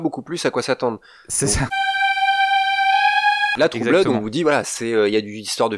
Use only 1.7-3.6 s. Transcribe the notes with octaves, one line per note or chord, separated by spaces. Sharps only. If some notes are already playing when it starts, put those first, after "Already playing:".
Already playing: G5
G#5